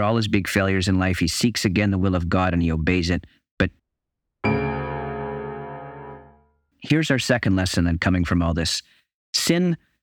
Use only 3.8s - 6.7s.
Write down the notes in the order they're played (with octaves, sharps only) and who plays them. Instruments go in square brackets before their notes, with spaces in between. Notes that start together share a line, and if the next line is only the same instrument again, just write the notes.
[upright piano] D2 C#3 D7